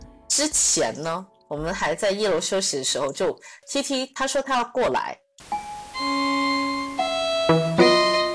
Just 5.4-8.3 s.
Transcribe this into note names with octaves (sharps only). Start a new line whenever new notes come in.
G#5
C#4 C6
E5 F#5
E3
F#3 B3 F4 D#5 C6 D7